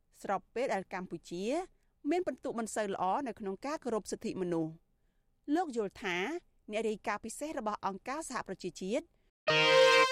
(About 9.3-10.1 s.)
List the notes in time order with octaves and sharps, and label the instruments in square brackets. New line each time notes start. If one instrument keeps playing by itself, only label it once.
[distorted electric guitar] A#4 D#5 [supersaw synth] C5